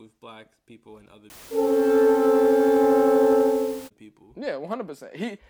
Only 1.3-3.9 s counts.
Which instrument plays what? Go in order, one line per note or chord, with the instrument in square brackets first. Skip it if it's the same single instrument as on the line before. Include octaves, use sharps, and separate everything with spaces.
[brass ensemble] C4 C#4 A4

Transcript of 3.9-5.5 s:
people. Yeah, one hundred percent. He